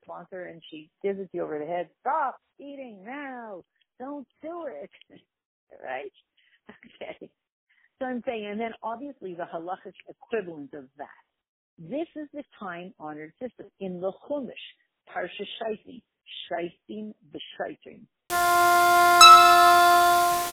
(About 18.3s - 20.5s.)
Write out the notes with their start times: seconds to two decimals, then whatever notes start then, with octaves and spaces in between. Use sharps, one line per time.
18.31 F4
19.21 E6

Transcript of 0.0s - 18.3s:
sponsor and she visits you over the head. Stop eating now. Don't do it. right? Okay. So I'm saying, and then obviously the halachic equivalent of that. This is the time-honored system. In the Chumash, Parsha Shaitim, Shaitim b'Shaitim,